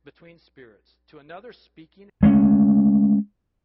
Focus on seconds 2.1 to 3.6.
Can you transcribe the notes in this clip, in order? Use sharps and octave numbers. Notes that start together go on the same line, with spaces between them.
G#3 A3 C4 C#4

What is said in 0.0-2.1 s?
between spirits, to another speaking